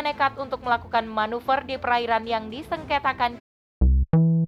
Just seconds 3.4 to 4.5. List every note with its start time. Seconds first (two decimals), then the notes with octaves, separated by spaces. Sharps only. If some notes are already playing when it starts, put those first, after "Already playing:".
3.81 C2
4.13 E3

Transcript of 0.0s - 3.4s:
nekat untuk melakukan manuver di perairan yang disengketakan